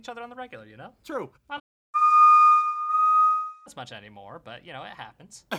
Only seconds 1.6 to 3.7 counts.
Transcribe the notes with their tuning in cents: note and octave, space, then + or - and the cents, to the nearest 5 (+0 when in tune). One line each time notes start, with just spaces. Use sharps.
D#6 -25
D#6 +10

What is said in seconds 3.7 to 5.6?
as much anymore, but you know it happens.